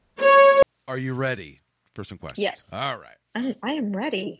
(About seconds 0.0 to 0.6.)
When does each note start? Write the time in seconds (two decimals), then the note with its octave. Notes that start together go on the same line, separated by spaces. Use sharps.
0.22 C#5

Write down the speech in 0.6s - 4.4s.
Are you ready for some questions? Yes. All right. I'm, I am ready.